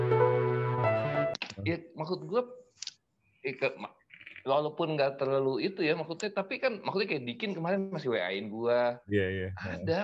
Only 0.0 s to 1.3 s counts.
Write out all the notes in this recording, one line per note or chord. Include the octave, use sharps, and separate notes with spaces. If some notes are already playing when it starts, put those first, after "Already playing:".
Already playing: B2 F#4 A4
A4
B4
B2
A2 E5
D3
E5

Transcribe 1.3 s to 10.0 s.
ya maksud gue, ya, walaupun nggak terlalu itu ya maksudnya, tapi kan maksudnya kayak Dikin kemarin masih WA-in gue. Iya, yeah, iya. Yeah. Ada,